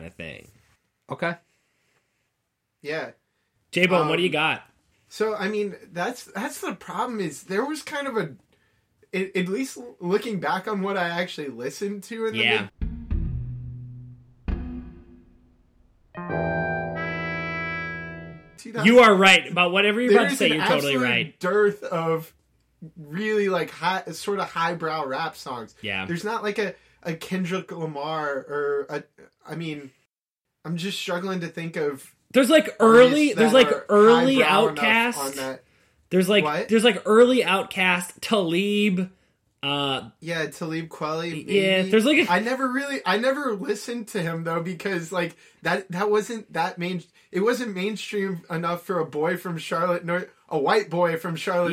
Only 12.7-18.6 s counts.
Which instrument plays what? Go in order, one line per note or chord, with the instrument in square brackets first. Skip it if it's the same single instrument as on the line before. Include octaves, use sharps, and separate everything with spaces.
[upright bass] A#3
D1 E2
B2
B3 F4
[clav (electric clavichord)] F3 D#5
[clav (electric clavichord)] G#1 E2 [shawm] G5
[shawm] E4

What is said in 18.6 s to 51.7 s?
2000s. you are right about whatever you're about to say. an You're totally absolute right. Dearth of really like high, sort of highbrow rap songs. Yeah. There's not like a a Kendrick Lamar or a. I mean, I'm just struggling to think of There's like early. There's like early highbrow enough OutKast. There's like What? there's like early OutKast. Talib. Uh, Yeah, Talib Kweli. Yeah, there's like a- I never really, I never listened to him though because like that that wasn't that main. It wasn't mainstream enough for a boy from Charlotte, North, a white boy from Charlotte,